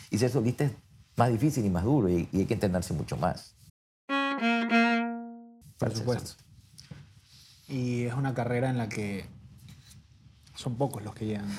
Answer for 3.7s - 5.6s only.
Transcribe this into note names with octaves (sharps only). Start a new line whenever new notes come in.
C#4
A#3
A#3